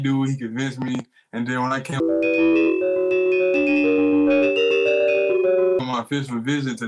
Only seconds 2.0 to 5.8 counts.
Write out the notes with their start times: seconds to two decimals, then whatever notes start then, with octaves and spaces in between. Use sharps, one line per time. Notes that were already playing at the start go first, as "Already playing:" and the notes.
Already playing: E4 G4 B4
2.09 D5
2.23 B4 D#7
2.34 E4 D#7
2.52 G#4 E7
2.66 F#4
2.81 C#5
2.96 F#4
3.11 F#4 E7
3.26 F#4
3.32 D#7
3.40 C#5
3.54 D4 E7
3.67 D4 D#7
3.76 E7
3.84 A#4
3.98 D4
4.13 D4
4.27 C#5 D#7
4.42 G4 E7
4.56 A#4 F7
4.71 G4 E7
4.85 D5 E7
5.00 D5
5.08 D#7
5.15 G4
5.29 F#4
5.44 C#5
5.58 F#4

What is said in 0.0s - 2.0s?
dude. He convinced me. And then when I came